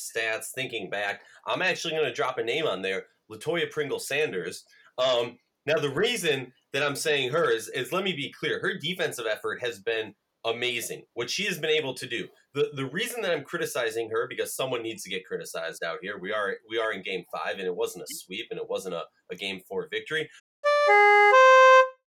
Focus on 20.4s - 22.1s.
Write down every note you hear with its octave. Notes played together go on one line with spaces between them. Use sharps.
D5
G#4
C5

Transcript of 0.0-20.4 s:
stats, thinking back, I'm actually going to drop a name on there, Latoya Pringle Sanders. Um, now, the reason that I'm saying her is, is let me be clear, her defensive effort has been amazing. What she has been able to do. The the reason that I'm criticizing her because someone needs to get criticized out here. We are we are in game five and it wasn't a sweep and it wasn't a, a game four victory.